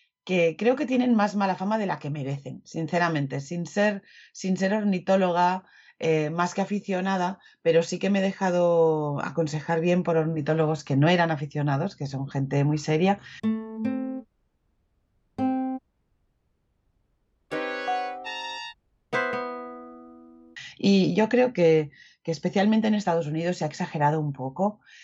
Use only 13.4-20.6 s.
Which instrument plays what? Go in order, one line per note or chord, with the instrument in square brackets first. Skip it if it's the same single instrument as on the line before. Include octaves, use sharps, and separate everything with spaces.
[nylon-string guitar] A3
C4
C4
[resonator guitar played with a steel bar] C4 D#4 G4 [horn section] B4 C#5
[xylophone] F#5
[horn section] A5 A#5
[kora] B3 E4 B4 C5
B3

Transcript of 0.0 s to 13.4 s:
que creo que tienen más mala fama de la que merecen, sinceramente, sin ser, sin ser ornitóloga, eh, más que aficionada, pero sí que me he dejado aconsejar bien por ornitólogos que no eran aficionados, que son gente muy seria,